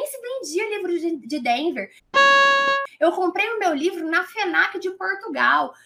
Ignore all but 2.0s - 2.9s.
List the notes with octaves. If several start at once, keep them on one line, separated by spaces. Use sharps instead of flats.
C#5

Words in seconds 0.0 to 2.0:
se vendia livro de, de Denver.